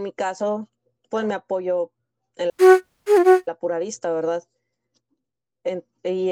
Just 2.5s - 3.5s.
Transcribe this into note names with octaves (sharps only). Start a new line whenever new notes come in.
F#4
G#4
F4
F#4